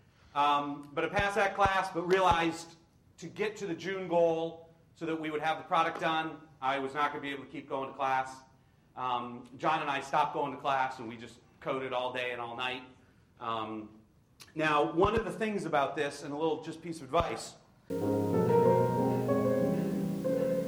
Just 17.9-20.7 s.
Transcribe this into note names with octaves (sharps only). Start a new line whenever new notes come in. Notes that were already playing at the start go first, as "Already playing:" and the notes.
Already playing: G#2 F3 G#3 C#4 A#4
G#2 F3 G#3 C#4
B2 F#3 B3 A4
A#4
B2 F#3 B3 C5
B2 G#3 C4
B2 G#3 C4 C#5
C5
C#3 E3 G3
C#3 E3 G3
C#3 F3 A3 C5
B4
C5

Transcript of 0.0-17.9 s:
Um, but I passed that class, but realized to get to the June goal so that we would have the product done, I was not going to be able to keep going to class. Um, John and I stopped going to class, and we just coded all day and all night. Um, now, one of the things about this, and a little just piece of advice,